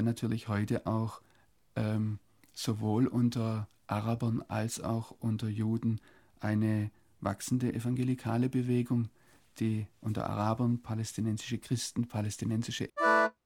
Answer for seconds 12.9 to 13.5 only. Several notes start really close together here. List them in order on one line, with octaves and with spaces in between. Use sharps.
D5 E4 B4 A3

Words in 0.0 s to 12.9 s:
natürlich heute auch ähm, sowohl unter Arabern als auch unter Juden eine wachsende evangelikale Bewegung, die unter Arabern palästinensische Christen, palästinensische